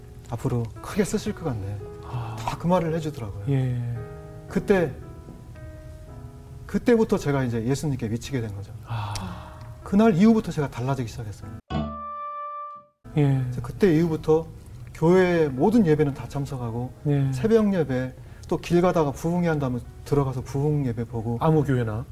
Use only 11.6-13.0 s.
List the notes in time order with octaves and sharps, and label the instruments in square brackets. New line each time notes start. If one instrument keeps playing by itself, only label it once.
[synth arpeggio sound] D#2 D#3 [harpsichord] A3 F#4 [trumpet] D5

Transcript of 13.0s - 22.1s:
예. 그때 이후부터 교회 모든 예배는 다 참석하고 네. 새벽 예배 또 길 가다가 부흥회 한다면 들어가서 부흥 예배 보고 아무 교회나.